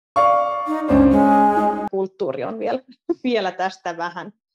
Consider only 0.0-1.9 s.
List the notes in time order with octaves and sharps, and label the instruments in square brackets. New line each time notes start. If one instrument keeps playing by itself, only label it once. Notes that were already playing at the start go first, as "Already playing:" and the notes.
[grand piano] D5 F5 C#6
[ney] D#4
[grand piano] C#2 D4 C5 [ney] C#4
[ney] G#3 [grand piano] C#4
[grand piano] D#4